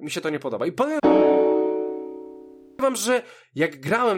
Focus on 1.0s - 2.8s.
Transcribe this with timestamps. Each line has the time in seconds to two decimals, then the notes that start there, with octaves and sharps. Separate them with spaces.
1.03 C#4 D#4 F#4 A4 D5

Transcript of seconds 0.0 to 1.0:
Mi się to nie podoba. I powiem